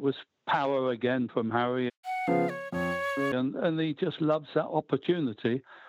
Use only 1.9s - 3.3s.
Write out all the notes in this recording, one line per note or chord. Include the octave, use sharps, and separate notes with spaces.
F#5
C#3 F3 B3 F5
C#5
F2 C#5
C#3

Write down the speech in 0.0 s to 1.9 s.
was power again from Harry,